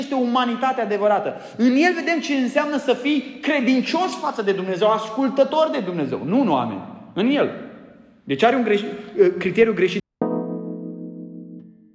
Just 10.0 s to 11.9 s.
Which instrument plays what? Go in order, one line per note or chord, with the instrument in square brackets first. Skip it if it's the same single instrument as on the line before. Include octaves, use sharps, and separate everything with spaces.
[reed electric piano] F3 A3 B3 D#4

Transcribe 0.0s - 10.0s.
este umanitate adevărată. În el vedem ce înseamnă să fii credincios față de Dumnezeu, ascultător de Dumnezeu, nu în oameni. În el. Deci are un greș, ă, criteriu greșit